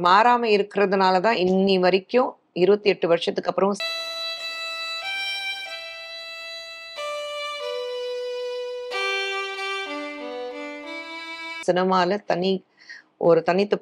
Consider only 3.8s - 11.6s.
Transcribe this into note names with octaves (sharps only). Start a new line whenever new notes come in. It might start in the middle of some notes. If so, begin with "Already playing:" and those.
Already playing: E5
E5
G5
E5
D5
B4
G4
G4
D4
B3
D4
E4